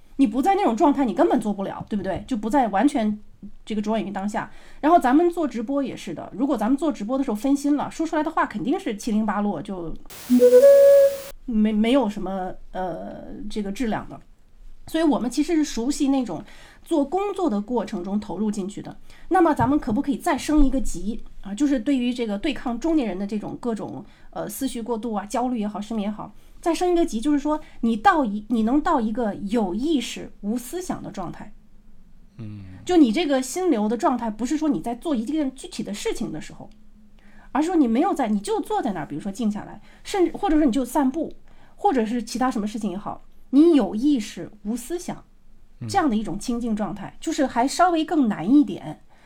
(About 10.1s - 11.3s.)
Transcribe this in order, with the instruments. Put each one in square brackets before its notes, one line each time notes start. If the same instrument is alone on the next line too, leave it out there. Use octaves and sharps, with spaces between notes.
[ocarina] B3
B4
B4
C#5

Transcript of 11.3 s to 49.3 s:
没没有什么呃这个质量的。所以我们其实是熟悉那种做工作的过程中投入进去的。那么咱们可不可以再升一个级啊？就是对于这个对抗中年人的这种各种呃思绪过度啊、焦虑也好、失眠也好，再升一个级，就是说你到一你能到一个有意识无思想的状态。嗯，就你这个心流的状态，不是说你在做一件具体的事情的时候，而是说你没有在，你就坐在那儿，比如说静下来，甚至或者说你就散步，或者是其他什么事情也好，你有意识无思想，这样的一种清静状态，就是还稍微更难一点，